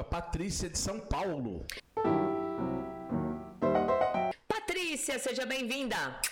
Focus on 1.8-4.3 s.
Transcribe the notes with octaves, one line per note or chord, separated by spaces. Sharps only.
A4
G2 D#3 F#3 E4 G4
C2 C3 F#3
D#2 D#3 F#3
D#2 D#3 G3 C5 E5
D#5 F#5
C5 E5
D#5 F#5
F#3 E5 G5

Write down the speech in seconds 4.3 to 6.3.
Patrícia, seja bem-vinda.